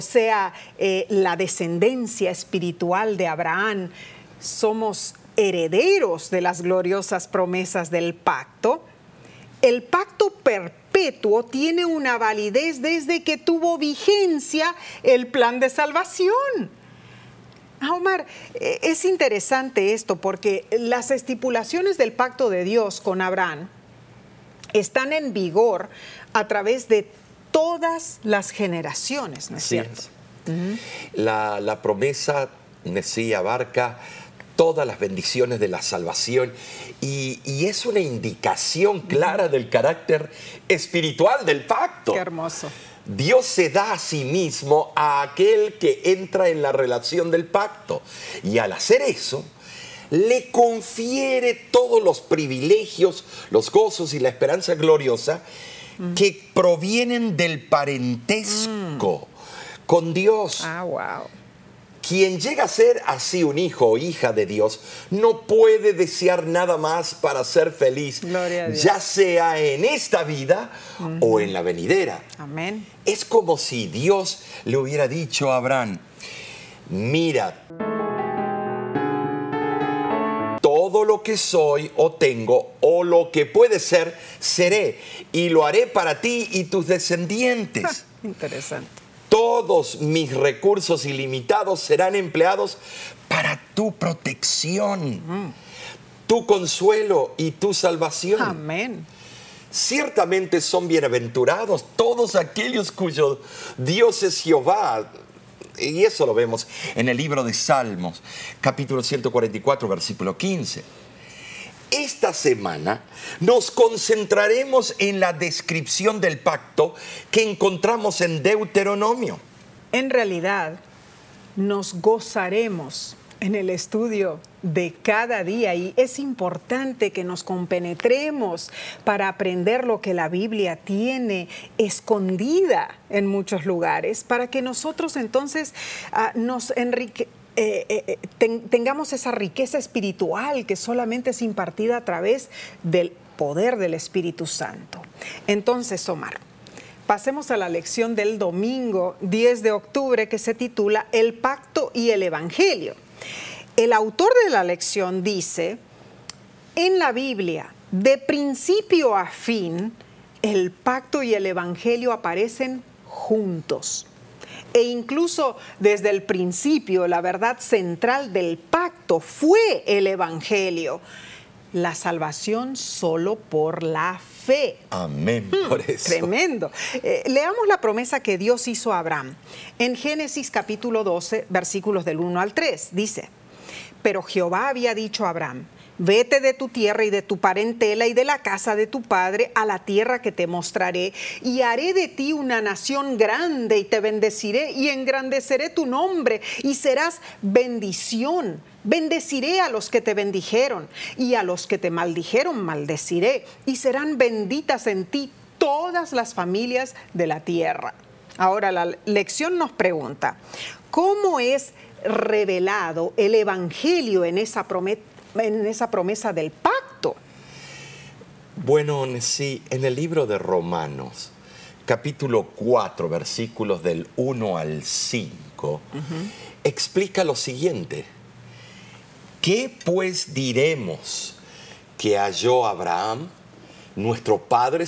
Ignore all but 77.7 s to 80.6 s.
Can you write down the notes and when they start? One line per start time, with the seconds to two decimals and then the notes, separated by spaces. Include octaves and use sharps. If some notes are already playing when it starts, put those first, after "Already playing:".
Already playing: E3
77.80 G#3 A3 A4
77.99 G#4
78.09 B2
78.18 G4
78.37 G#3 G4
78.66 B2
78.95 D3 G#4
79.24 D3
79.52 D3 A4
79.62 G#4
79.71 G4
79.81 D3 G#4
80.04 A#4
80.10 A3 C#4 A4
80.39 A2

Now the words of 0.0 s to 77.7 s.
sea, eh, la descendencia espiritual de Abraham, somos herederos de las gloriosas promesas del pacto, el pacto perpetuo tiene una validez desde que tuvo vigencia el plan de salvación. Ah, Omar, eh, es interesante esto porque las estipulaciones del pacto de Dios con Abraham están en vigor a través de todas las generaciones, ¿no es cierto? la, promesa, sí, abarca todas las bendiciones de la salvación y, y, es una indicación clara del carácter espiritual del pacto. Qué hermoso. Dios se da a sí mismo a aquel que entra en la relación del pacto. Y al hacer eso, le confiere todos los privilegios, los gozos y la esperanza gloriosa que provienen del parentesco con Dios. Ah, wow. Quien llega a ser así un hijo o hija de Dios no puede desear nada más para ser feliz, ya sea en esta vida o en la venidera. Amén. Es como si Dios le hubiera dicho a Abraham, mira,